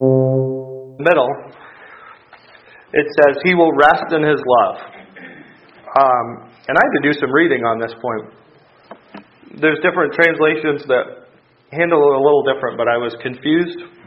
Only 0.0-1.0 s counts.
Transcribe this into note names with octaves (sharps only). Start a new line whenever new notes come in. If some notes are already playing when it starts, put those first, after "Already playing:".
Already playing: C3